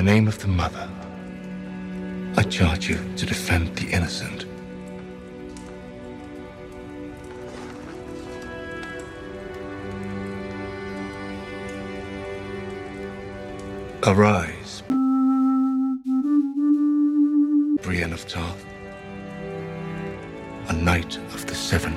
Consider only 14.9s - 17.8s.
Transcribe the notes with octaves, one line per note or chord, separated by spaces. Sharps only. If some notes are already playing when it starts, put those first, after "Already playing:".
Already playing: C4
C4
D4
C#4
D4
D4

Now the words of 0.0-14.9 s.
name of the Mother, I charge you to defend the innocent. Arise,